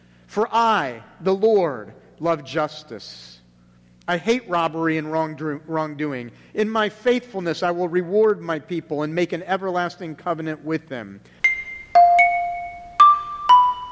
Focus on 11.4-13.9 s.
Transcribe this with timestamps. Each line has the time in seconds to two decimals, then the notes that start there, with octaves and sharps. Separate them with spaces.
11.44 C7
11.95 F5
12.19 C#7
13.00 D6
13.49 B5